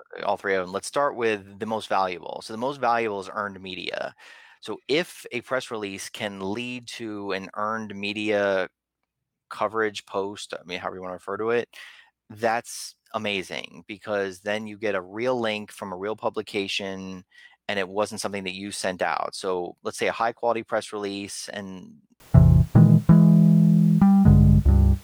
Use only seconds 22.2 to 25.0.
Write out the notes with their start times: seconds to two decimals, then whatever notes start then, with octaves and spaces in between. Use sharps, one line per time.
22.34 A1 E2 C3 E3
22.75 A#2 D#3 E3 G#3
23.09 E3 G#3
24.01 G3
24.25 A#1 G2 D3 G#3
24.65 C#2 G2